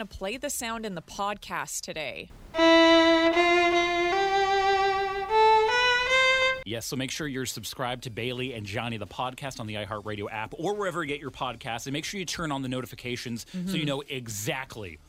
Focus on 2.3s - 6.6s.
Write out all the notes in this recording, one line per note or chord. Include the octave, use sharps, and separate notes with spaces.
E4
F4
F4
G4
A4
B4
C5